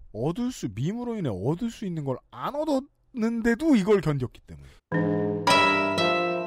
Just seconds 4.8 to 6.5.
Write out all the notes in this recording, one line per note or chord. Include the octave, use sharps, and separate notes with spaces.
G#2 E3 D4
G2 A#4 C#5 E5 G5 B5
F3 E5